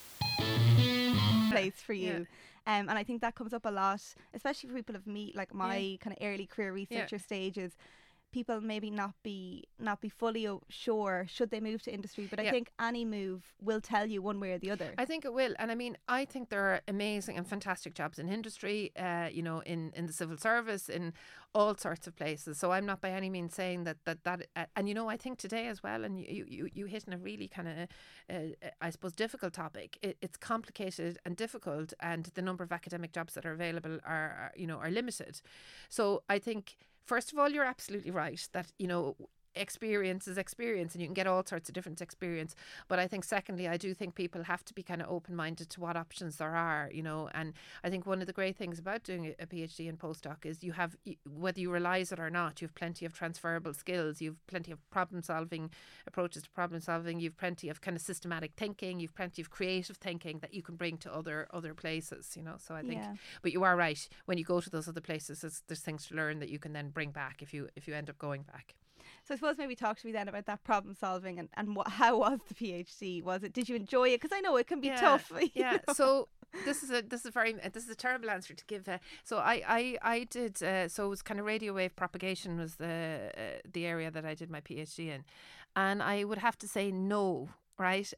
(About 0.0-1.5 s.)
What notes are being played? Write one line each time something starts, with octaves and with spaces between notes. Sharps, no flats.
G#5
E4 A4
A#2
B3
G#2 C6
A3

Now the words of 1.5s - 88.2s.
place for you. Um, and I think that comes up a lot, especially for people of me, like my kind of early career researcher stages people maybe not be not be fully sure should they move to industry but i think any move will tell you one way or the other. I think it will and i mean i think there are amazing and fantastic jobs in industry uh, you know in in the civil service in all sorts of places. So i'm not by any means saying that that that uh, and you know i think today as well and you you, you hit in a really kind of uh, i suppose difficult topic. It, it's complicated and difficult and the number of academic jobs that are available are, are you know are limited. So i think first of all, you're absolutely right that, you know, experience is experience and you can get all sorts of different experience. But i think secondly i do think people have to be kind of open-minded to what options there are you know? And i think one of the great things about doing a phd and postdoc is you have whether you realize it or not you have plenty of transferable skills you've plenty of problem solving approaches to problem solving you've plenty of kind of systematic thinking you've plenty of creative thinking that you can bring to other other places you know? So i think yeah. but you are right. When you go to those other places there's, there's things to learn that you can then bring back if you if you end up going back so I suppose maybe talk to me then about that problem solving and, and what, how was the PhD? Was it? Did you enjoy it? Because I know it can be yeah, tough. Yeah. Know? So this is a this is a very this is a terrible answer to give. Uh, so I I I did uh, so it was kind of radio wave propagation was the uh, the area that I did my PhD in, and I would have to say no, right?